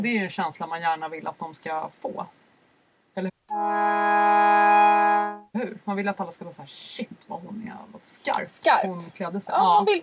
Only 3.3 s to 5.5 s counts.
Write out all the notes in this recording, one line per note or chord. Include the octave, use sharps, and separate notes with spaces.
G#3 E4 G#5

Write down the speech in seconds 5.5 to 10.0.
hur? Man vill att alla ska vara så här shit vad hon är vad skarp, Skarp. hon klädde sig. Ja, Man, vill,